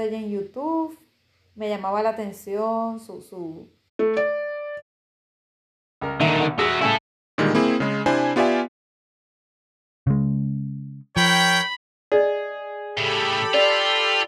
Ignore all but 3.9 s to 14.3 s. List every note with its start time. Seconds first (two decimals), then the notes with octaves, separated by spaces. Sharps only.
3.99 A3
4.17 D5
6.01 C#2 A#4
6.20 A#2 D3 D#3 E5
6.40 B1
6.59 F#4 G#4 E5
6.81 C#3 A3 E4 A4 G#5
7.38 A#2 D3 D#3 G3 G#3
7.55 A#3 C4 E4 G#4
7.80 C#3 G#3
8.06 C3 D4 E4 C5 G#5
8.36 B3 F4 G4 D5 E5 G#5
10.07 C#3 G#3
11.17 F3 A#4 C#5 G5 B5
12.12 G#4 D5 D#5
12.98 A2 C#3 G4 A4 B5
13.54 F4 D5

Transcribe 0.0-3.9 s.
de ella en YouTube, me llamaba la atención su, su,